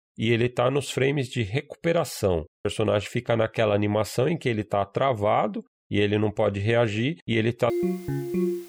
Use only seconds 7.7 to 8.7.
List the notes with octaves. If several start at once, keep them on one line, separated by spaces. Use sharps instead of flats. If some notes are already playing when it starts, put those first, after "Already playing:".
Already playing: F4
F#3
C#3
F#3